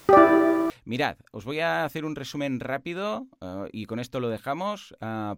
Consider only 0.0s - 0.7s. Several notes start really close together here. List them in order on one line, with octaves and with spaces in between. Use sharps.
G4 D5 E4